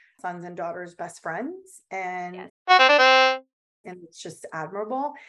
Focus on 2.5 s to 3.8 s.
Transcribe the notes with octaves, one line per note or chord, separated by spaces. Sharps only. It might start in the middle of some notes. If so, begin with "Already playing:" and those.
F#4
C4
D4
C4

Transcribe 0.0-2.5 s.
sons and daughters best friends and yes.